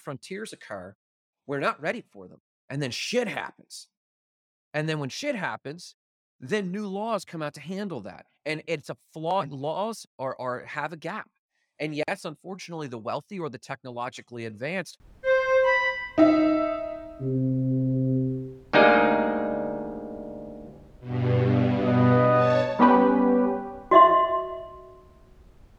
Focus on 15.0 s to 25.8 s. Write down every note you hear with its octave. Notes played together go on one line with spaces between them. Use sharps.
C5
B5
D#4 E5
C3
D2 G3 G#3 A#3 D#4 G#4
G2 B2
B3 D#5
C#5 A5
G3 B3 C#4 G4 B4
F#4 D#5 E5 C6